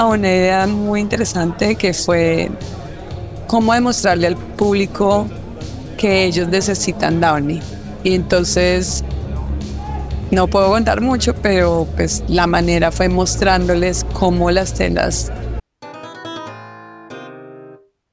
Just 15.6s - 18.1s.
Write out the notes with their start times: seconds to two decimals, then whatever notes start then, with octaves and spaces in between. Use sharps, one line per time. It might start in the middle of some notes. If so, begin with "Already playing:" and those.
15.82 C3 E3 D4
15.94 D#4
16.03 E4
16.15 F#4
16.25 E4
16.36 D#4
16.46 A2 E3 F4
17.10 C3 D#3 F4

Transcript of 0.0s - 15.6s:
una idea muy interesante que fue cómo demostrarle al público que ellos necesitan Downy. Y entonces, no puedo contar mucho, pero pues la manera fue mostrándoles cómo las telas